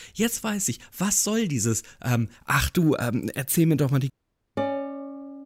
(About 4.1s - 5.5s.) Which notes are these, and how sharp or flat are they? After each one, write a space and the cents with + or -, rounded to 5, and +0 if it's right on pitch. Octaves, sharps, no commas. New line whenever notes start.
C#4 +0 D5 +25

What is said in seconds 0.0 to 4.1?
Jetzt weiß ich, was soll dieses, ähm, ach du, ähm, erzähl mir doch mal die